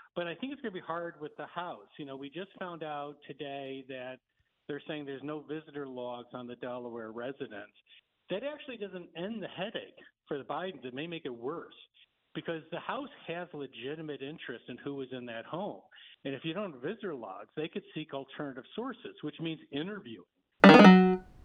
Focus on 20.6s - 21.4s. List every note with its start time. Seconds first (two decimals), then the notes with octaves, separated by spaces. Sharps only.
20.64 G3
20.69 D#3
20.74 B3
20.79 G#3
20.84 F#3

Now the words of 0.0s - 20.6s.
but I think it's going to be hard with the House. You know, we just found out today that they're saying there's no visitor logs on the Delaware residence. That actually doesn't end the headache for the Bidens. It may make it worse because the House has legitimate interest in who was in that home. And if you don't have visitor logs, they could seek alternative sources, which means interviewing